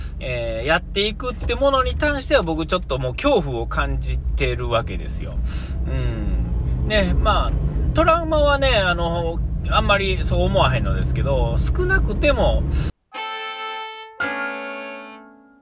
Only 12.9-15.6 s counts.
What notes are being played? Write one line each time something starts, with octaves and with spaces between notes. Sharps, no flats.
A4 G5 A5 E6
A3 B3 C#4 D4 C#5 F6